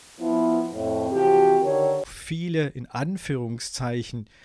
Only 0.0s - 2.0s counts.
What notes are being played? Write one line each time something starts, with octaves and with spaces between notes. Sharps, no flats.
F3 B3 E4
F2 A2 C4
C3 E3 F3 C4 F#4 G4
D3 D#3 G4 A#4 C#5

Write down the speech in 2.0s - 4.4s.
viele in Anführungszeichen